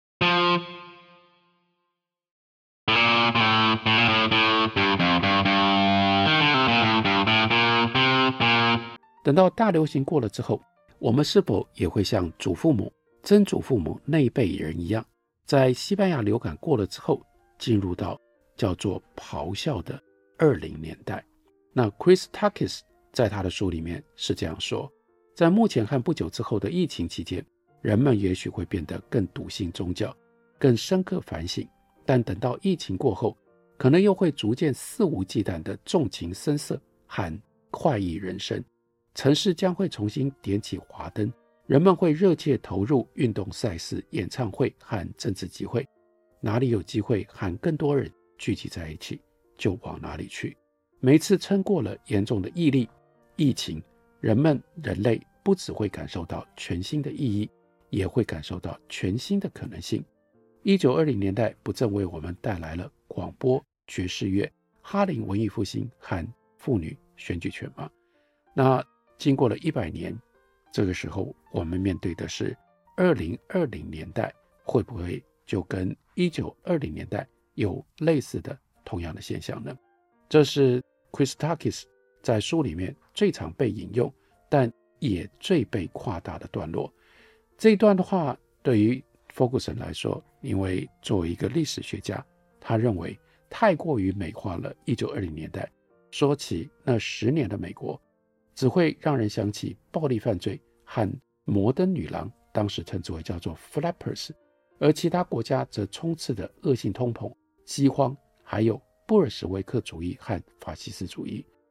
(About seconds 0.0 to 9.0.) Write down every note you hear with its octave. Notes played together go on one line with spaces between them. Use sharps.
F3
A2
A#2
A#2
A2
A2
A#2
A2
A2
G2
F2
G2
G2
D#3
D3
C3
A#2
A2
G2
A2
A#2
C3
A#2